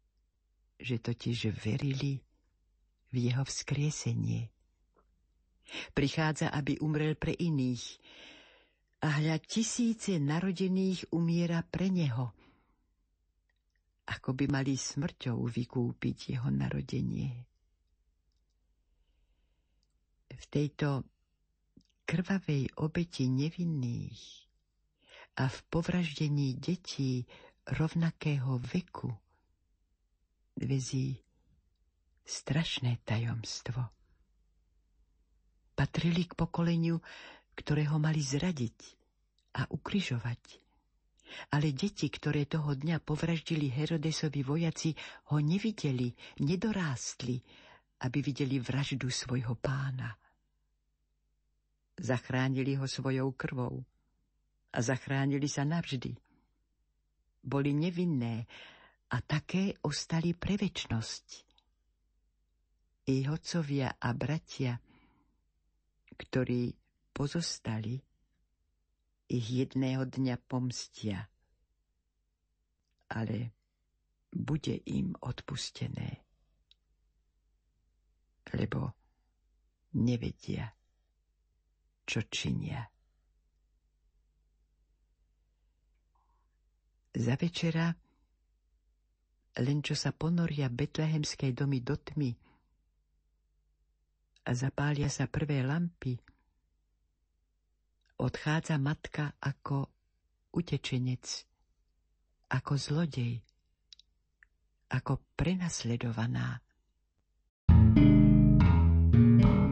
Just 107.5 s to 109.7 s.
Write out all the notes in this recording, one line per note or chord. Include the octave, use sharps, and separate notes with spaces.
E2 A2
G#1 C3 G#3 D4
E2
A#2 C#3
D#1 A#1 C#3 G3